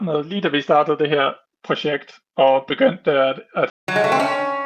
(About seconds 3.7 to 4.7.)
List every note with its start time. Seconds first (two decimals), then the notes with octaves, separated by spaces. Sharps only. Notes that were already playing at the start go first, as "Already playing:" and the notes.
3.88 F#3
3.96 G#3
4.04 A3
4.12 C4
4.20 C#4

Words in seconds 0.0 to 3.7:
med, lige da vi startede det her projekt og begyndte at, at